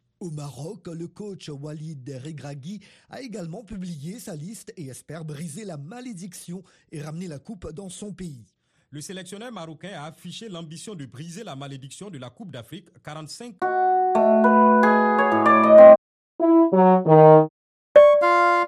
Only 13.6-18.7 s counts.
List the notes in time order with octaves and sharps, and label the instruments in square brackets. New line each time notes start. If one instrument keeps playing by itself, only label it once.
[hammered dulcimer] F#4
A3
B4
G#4
C#5
A2
D5
D#5
C4
[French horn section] E4
F#3
D#3
[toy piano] D5 [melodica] C#6
[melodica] F4 F5